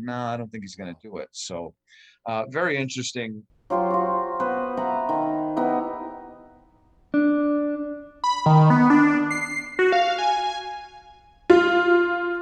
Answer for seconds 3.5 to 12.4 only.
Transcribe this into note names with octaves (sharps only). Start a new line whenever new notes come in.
F#3 F4 G4 C5
F4 F#4
B3 B4 C5
B4 E5 F#5 A#5
D#3
B3 D#4 E4 G4
D4
B5
D#3
B3
D4
C7
F#4
F5
G#5
F4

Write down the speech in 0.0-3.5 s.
no i don't think he's going to do it so uh, very interesting